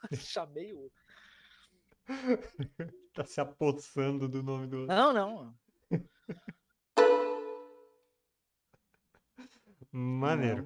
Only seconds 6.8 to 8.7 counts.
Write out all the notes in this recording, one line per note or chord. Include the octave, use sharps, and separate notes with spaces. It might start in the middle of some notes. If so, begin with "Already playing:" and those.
D4 A4 B4